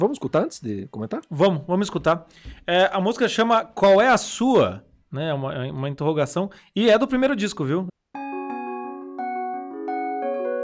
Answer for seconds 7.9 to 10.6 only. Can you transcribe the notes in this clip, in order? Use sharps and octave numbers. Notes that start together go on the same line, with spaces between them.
C#4 G#5
F#4
B3 G#5
F#4
C#4
F#4
B3 F#5
F#4
C#4
E4 G#4
C#4 F#5
G#4
B3 C#5
C#5
F#4
B4